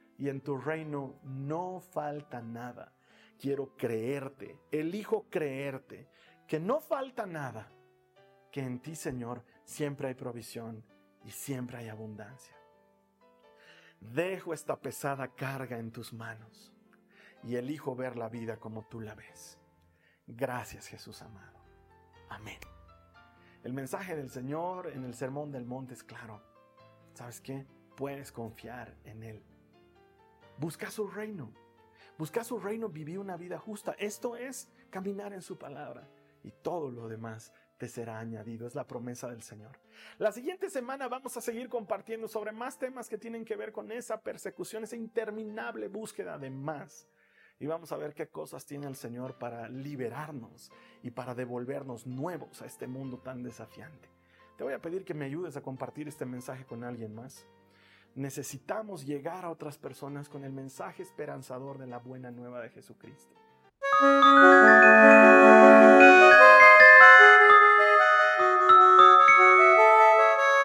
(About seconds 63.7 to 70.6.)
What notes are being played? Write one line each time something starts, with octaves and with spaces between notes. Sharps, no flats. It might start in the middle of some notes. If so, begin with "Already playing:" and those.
C#5
D#6
C#4
C#4 D#6
F#6
F#4
G#6
A3
A6
A3 D#7
C#4
D#7
F#4
A3
C#4
F#4
F#5 D#7
D#5
G#6
C5
D#5 C7
C5 A6
F#5 E6
G#4
G#4
D#6
G#4
D#5
F#5
D#5
F#4 D#6
F#4
E6
F#4
C#5 D#6
C#5
C#7
F#4
E5
A4
E5
C#5
C#5